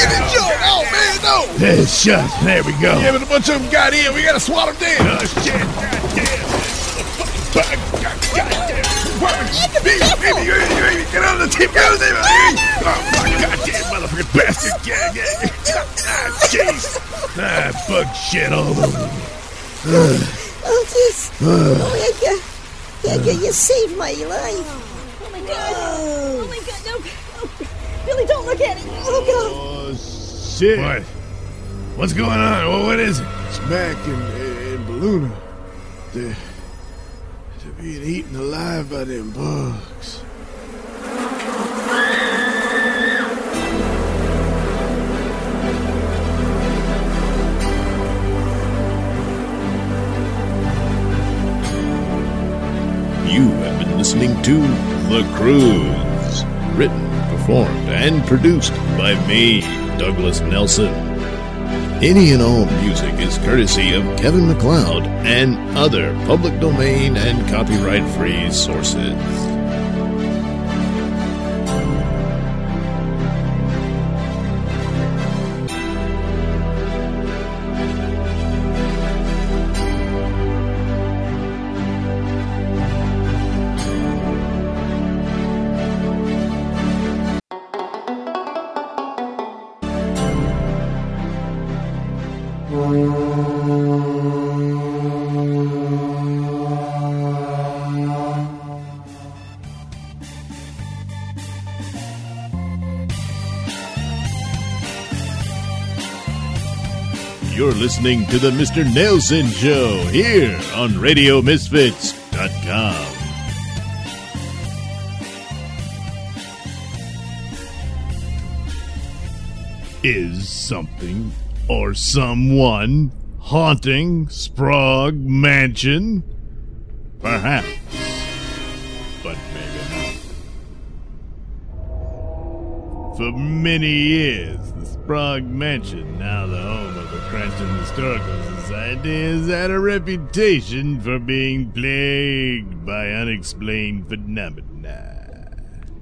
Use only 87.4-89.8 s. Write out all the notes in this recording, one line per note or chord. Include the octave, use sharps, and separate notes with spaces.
F#3
G#3
F#3
A3
B3
E4
F#4
D4
E4
D4
C#4
B3
A3